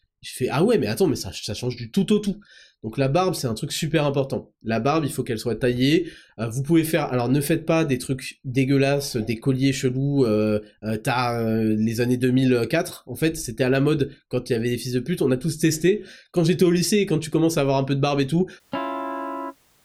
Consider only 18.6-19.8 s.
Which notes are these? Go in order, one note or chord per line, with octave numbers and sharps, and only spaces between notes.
C#4 E4 F4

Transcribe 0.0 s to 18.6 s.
Je fais ah ouais mais attends mais ça change du tout au tout. Donc la barbe, c'est un truc super important. La barbe, il faut qu'elle soit taillée. Euh, vous pouvez faire, alors ne faites pas des trucs dégueulasses, des colliers chelous. Euh, euh T'as euh, les années 2004, en fait, c'était à la mode quand il y avait des fils de pute. On a tous testé. Quand j'étais au lycée, quand tu commences à avoir un peu de barbe et tout,